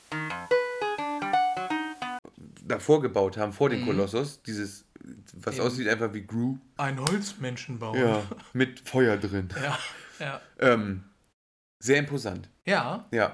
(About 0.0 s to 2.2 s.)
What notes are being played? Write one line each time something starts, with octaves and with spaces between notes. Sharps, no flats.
D#3
F2
B4
G#4
D4
G3
F#5
F#3
D#4
B3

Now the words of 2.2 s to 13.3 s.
davor gebaut haben, vor den Mhm. Kolossus, dieses, was Eben. aussieht einfach wie Gru, Ein Holzmenschen bauen. ja, mit Feuer drin. Ja. Ja. Ähm, sehr imposant. Ja. Ja.